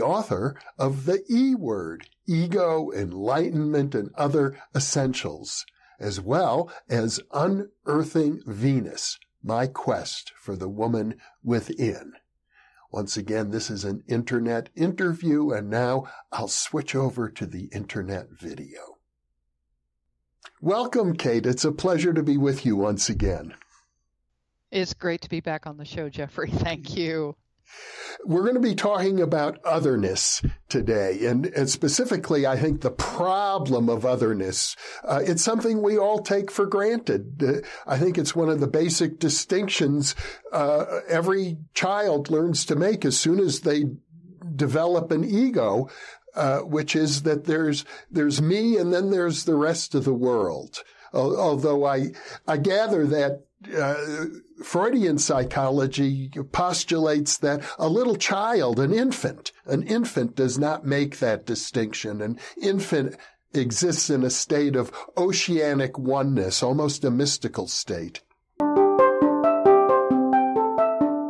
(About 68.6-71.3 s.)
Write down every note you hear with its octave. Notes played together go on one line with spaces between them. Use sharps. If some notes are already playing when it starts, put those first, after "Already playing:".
Already playing: D4
G4
C5
D4
E5
G4
C5
C4
G5
A4
E5
D4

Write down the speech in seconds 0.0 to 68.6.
author of The E Word, Ego, Enlightenment, and Other Essentials, as well as Unearthing Venus, My Quest for the Woman Within. Once again, this is an internet interview and now I'll switch over to the internet video. Welcome, Kate. It's a pleasure to be with you once again. It's great to be back on the show, Jeffrey. Thank you. We're going to be talking about otherness today, and, and specifically, I think the problem of otherness. Uh, it's something we all take for granted. Uh, I think it's one of the basic distinctions uh, every child learns to make as soon as they develop an ego, uh, which is that there's there's me, and then there's the rest of the world. Although I I gather that uh, Freudian psychology postulates that a little child, an infant, an infant does not make that distinction. An infant exists in a state of oceanic oneness, almost a mystical state.